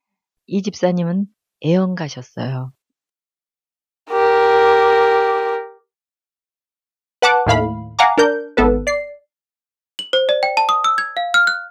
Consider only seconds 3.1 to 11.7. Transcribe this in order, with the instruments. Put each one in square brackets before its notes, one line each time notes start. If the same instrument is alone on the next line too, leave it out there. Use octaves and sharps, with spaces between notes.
[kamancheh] G4 A#4
[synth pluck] B4 F#5 A5 D6 F#6
D#2 A2 F5 B5
F5 F#5 G#5 A#5 D6
D4 A#4 G6
G#1 B3 A4 B4
D5 C7
[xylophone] F#7
C5
D5
G5
A5
D#6
E6
G#6
F5
F6
F#6